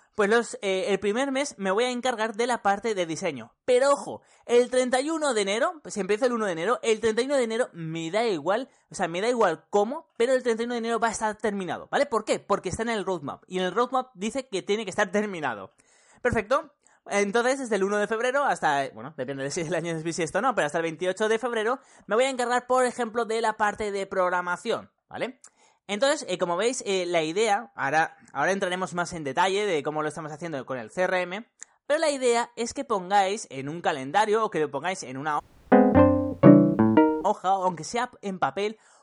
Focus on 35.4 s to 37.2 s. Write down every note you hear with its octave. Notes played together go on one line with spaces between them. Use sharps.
G#3 B3 C4
F#2 C4 D4 C5
C#3 E3 G3 D4 C#5
A2
D#4 A#4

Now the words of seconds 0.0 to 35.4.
pues los, eh, el primer mes me voy a encargar de la parte de diseño. Pero ojo, el 31 de enero, pues empieza el 1 de enero, el 31 de enero me da igual, o sea, me da igual cómo, pero el 31 de enero va a estar terminado, ¿vale? ¿Por qué? Porque está en el roadmap. Y en el roadmap dice que tiene que estar terminado. Perfecto. Entonces, desde el 1 de febrero hasta, bueno, depende de si el año es bisiesto o no, pero hasta el 28 de febrero me voy a encargar, por ejemplo, de la parte de programación, ¿vale? Entonces, eh, como veis, eh, la idea, ahora, ahora entraremos más en detalle de cómo lo estamos haciendo con el CRM, pero la idea es que pongáis en un calendario o que lo pongáis en una